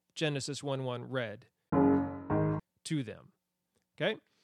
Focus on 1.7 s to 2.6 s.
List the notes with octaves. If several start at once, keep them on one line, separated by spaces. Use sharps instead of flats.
F#1 F#2 C#3
G#1 G#2 D#3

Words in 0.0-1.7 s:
Genesis 1 1 read